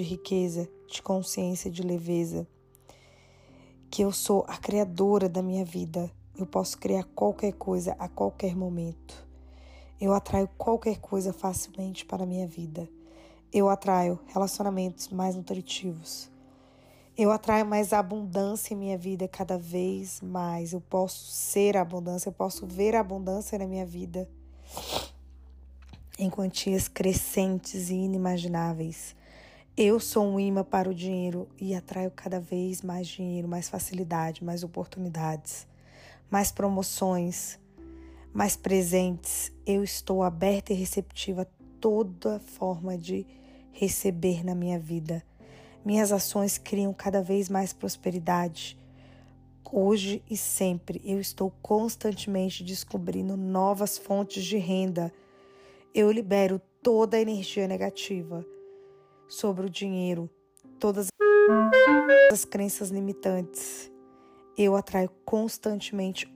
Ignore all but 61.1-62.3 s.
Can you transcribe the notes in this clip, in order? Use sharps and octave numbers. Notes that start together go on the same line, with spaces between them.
G#4
A3
C5
D4
C#5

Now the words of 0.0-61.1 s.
riqueza, de consciência, de leveza, que eu sou a criadora da minha vida. Eu posso criar qualquer coisa a qualquer momento. Eu atraio qualquer coisa facilmente para a minha vida. Eu atraio relacionamentos mais nutritivos. Eu atraio mais abundância em minha vida cada vez mais. Eu posso ser abundância, eu posso ver abundância na minha vida em quantias crescentes e inimagináveis. Eu sou um imã para o dinheiro e atraio cada vez mais dinheiro, mais facilidade, mais oportunidades, mais promoções, mais presentes. Eu estou aberta e receptiva a toda forma de receber na minha vida minhas ações criam cada vez mais prosperidade. Hoje e sempre eu estou constantemente descobrindo novas fontes de renda. Eu libero toda a energia negativa sobre o dinheiro, todas